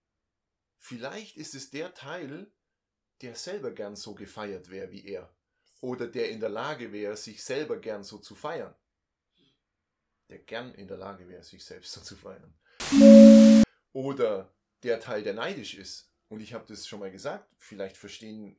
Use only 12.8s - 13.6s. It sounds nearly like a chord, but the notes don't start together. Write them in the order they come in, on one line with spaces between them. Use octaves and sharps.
C#4 A3 C#5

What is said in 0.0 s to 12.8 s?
Vielleicht ist es der Teil, der selber gern so gefeiert wäre wie er. Oder der in der Lage wäre, sich selber gern so zu feiern. Der gern in der Lage wäre, sich selbst so zu feiern.